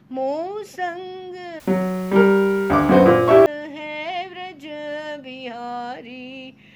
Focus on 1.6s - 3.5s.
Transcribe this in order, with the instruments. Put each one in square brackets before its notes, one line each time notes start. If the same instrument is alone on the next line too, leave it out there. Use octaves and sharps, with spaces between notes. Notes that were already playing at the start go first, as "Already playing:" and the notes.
[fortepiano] F#3
G3 A#4
D2 D6
F#2 B3 F#4 C5
A#2 C5
E4 G4 D5 E5 C#6